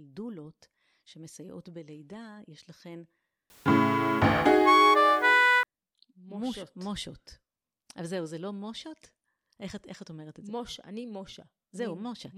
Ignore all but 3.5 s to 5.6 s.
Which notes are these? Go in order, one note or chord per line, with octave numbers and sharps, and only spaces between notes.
A2 C#3
A1 D2
D#4 F#4 G#4
C#6
D5
B4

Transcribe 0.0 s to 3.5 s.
דולות שמסייעות בלידה, יש לכן